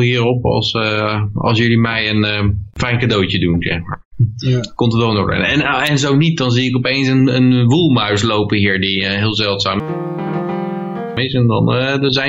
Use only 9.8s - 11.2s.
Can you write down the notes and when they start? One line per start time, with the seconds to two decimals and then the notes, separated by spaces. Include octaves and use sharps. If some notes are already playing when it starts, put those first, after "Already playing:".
Already playing: D#3
9.88 F3
10.18 G3
10.27 D#3
10.33 F3
10.49 G3
10.95 A#3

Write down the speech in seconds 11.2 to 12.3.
is. En dan, dan zijn